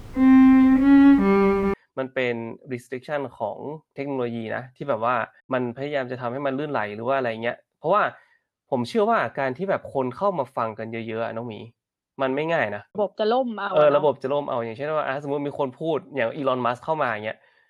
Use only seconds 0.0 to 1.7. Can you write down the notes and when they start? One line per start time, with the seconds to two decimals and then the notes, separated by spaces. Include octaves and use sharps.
0.17 C4
0.79 C#4
1.22 G3